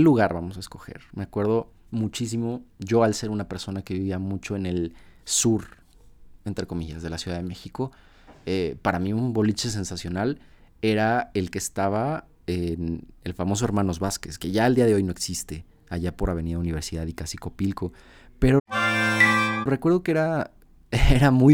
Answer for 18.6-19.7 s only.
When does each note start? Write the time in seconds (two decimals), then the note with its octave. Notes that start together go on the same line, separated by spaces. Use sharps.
18.72 A2 C5 D5 F5 G5
19.20 G#5 D6 B6